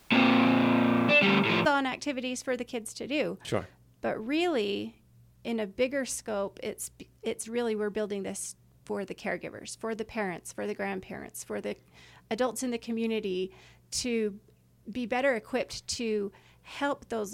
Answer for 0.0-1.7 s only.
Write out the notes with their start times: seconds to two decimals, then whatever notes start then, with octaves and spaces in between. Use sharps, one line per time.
0.12 A#2 C4
1.09 D4
1.22 D2 G3
1.45 A2 F3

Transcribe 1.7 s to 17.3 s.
on activities for the kids to do. Sure. But really, in a bigger scope, it's it's really we're building this for the caregivers, for the parents, for the grandparents, for the adults in the community to be better equipped to help those